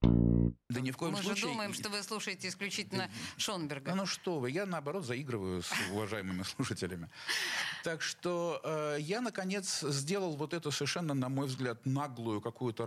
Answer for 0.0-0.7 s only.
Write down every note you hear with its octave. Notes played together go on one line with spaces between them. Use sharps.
A#1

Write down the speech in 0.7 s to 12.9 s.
Да ни в коем Мы случае. Мы же думаем, что вы слушаете исключительно Шонберга. Ну, ну что вы, я наоборот заигрываю с уважаемыми слушателями. Так что э, я, наконец, сделал вот это совершенно, на мой взгляд, взгляд, наглую какую-то